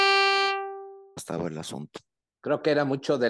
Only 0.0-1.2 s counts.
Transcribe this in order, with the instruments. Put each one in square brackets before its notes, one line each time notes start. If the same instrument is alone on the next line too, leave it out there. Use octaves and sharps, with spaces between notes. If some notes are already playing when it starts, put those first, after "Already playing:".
Already playing: [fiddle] G4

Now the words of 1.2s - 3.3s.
estaba el asunto. Creo que era mucho de